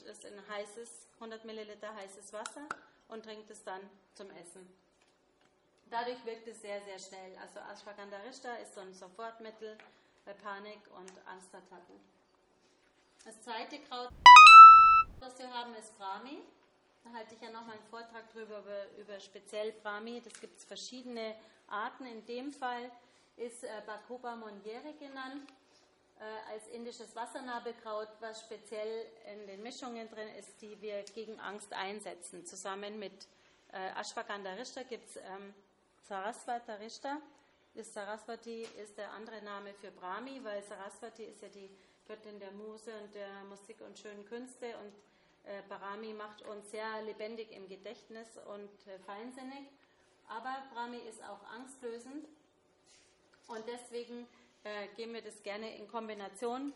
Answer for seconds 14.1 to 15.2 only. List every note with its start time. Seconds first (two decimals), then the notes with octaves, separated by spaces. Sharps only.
14.26 B5
14.36 D#6
14.47 E6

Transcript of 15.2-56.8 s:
das wir haben, ist Brahmi. Da halte ich ja nochmal einen Vortrag drüber über, über speziell Brahmi. Das gibt es verschiedene Arten. In dem Fall ist äh, Bacopa monnieri genannt äh, als indisches Wassernabelkraut, was speziell in den Mischungen drin ist, die wir gegen Angst einsetzen. Zusammen mit äh, Ashwagandha Rishta gibt es ähm, Saraswata Rishta. Das Saraswati ist der andere Name für Brahmi, weil Saraswati ist ja die Göttin der Muse und der Musik und schönen Künste und äh, Brahmi macht uns sehr lebendig im Gedächtnis und äh, feinsinnig. Aber Brahmi ist auch angstlösend und deswegen äh, geben wir das gerne in Kombination